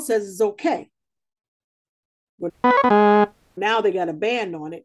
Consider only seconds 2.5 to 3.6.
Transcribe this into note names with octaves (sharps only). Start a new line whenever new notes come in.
B3
B4
C#5
B3
G#3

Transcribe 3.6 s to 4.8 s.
now they got a ban on it,